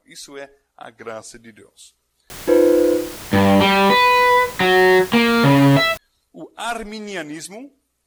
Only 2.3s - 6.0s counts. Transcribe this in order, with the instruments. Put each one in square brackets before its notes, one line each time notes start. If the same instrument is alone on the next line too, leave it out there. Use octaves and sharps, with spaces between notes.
[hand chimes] D#4 F4 B4 C5
[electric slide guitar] G2
G3
B4
F#3
A#3
C#3
E5